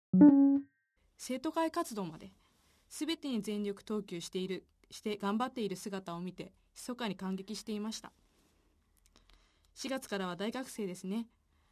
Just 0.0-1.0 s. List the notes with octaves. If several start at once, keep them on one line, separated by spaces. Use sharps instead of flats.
F#3
D4
C#4